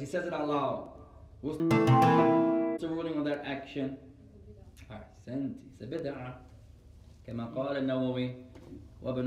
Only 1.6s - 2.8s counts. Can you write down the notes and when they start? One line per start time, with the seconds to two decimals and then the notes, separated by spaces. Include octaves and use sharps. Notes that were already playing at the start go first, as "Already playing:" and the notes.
Already playing: E3
1.71 D3 A3
1.87 C3
2.02 E3 A#3
2.18 E4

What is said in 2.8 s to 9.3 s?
the ruling of that action أحسنت it's a بدعة كما قال النووي وابن